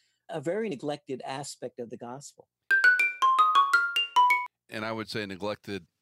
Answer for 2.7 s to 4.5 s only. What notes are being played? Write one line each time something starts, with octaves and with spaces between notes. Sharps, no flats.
G6
F#6
D7
C6
D#6
C#6
F6
F7
B5
C#7